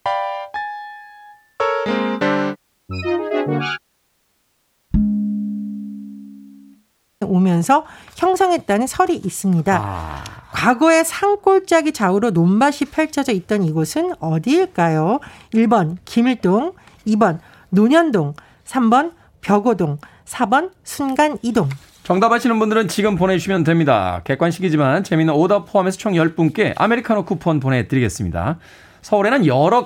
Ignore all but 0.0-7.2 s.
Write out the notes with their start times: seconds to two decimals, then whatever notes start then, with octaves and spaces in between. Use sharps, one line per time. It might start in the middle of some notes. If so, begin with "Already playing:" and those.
0.06 D5 F5 G5 B5
0.54 G#5 A6
1.60 A4 A#4 C#5 C#6 E6
1.86 G#3 A#3 C4
2.21 D3 G3 D4 A4 C5 B6
2.89 F#2 E6 D#7
3.02 D#4 F4 D#5
3.17 D#4 G#4
3.30 C4 D4 F#4 G#4 E5
3.46 D3 G3 A#3 F#4
3.58 F#5 G#5 D6 D#6 F6 F#6
4.94 G#3 C#4